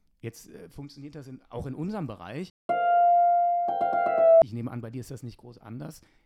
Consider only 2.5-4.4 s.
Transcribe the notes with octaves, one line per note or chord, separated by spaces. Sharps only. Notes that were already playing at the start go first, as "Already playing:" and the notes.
F5
G5
F5
F5
E5
E5